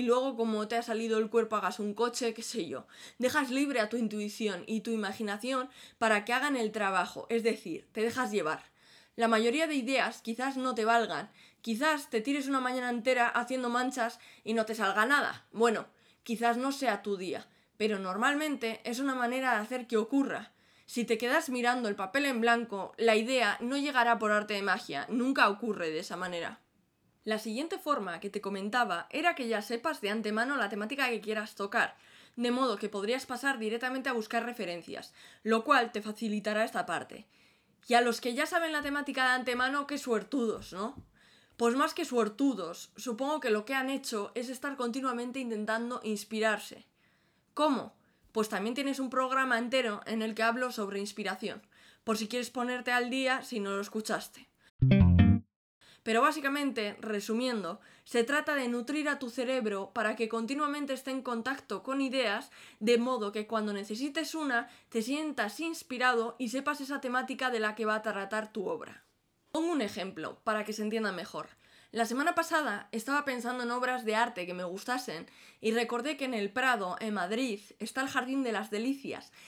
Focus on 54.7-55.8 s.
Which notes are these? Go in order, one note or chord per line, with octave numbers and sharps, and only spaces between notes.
C3
G3
F2
G2 A#3